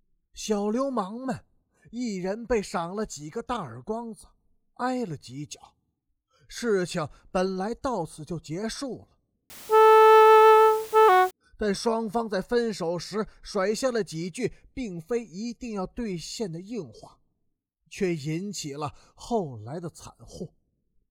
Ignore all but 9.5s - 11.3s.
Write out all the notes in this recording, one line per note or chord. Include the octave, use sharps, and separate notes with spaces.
A4
A4
F#4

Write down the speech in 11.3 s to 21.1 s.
但双方在分手时甩下了几句并非一定要兑现的硬话，却引起了后来的惨祸。